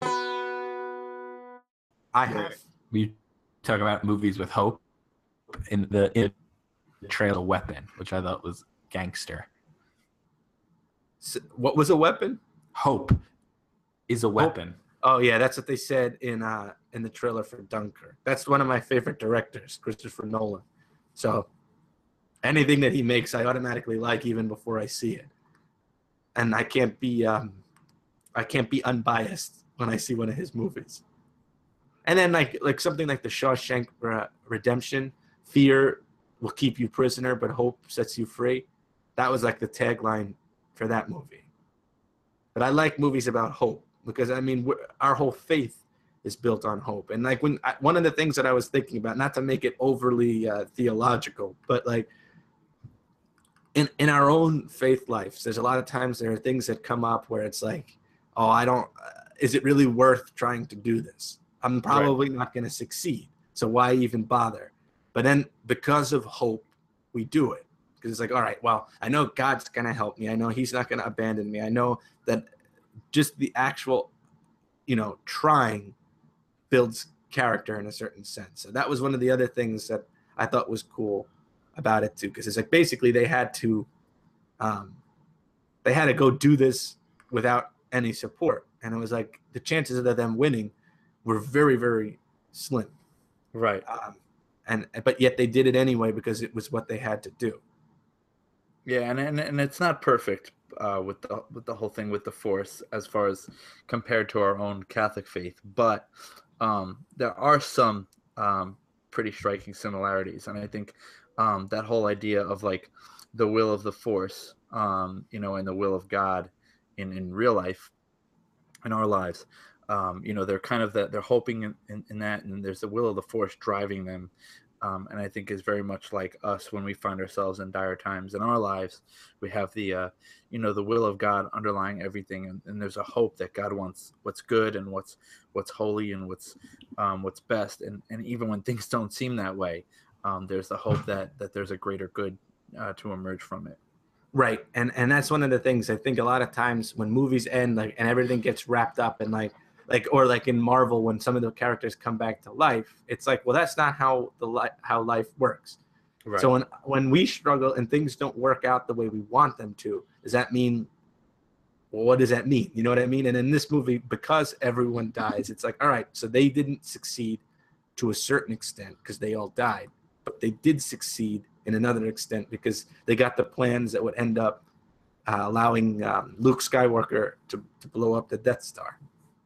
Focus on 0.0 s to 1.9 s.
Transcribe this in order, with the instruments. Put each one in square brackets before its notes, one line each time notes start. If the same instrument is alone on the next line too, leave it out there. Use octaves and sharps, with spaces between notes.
[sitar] B3 B4 [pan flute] F#4